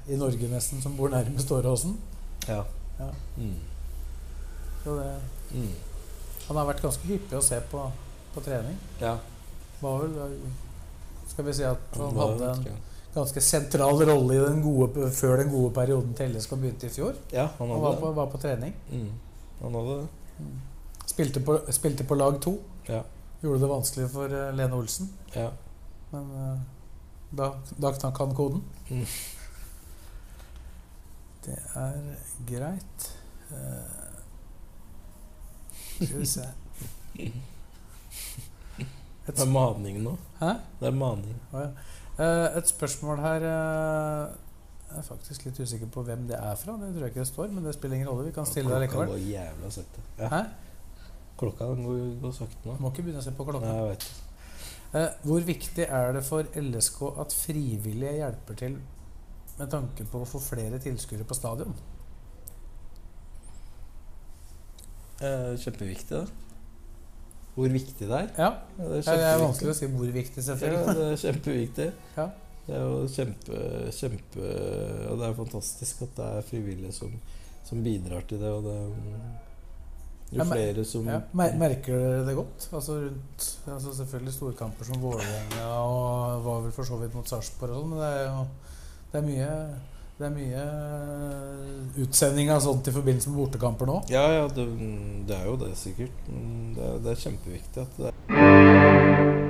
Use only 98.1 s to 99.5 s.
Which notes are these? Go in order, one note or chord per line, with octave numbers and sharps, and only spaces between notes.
G2 D3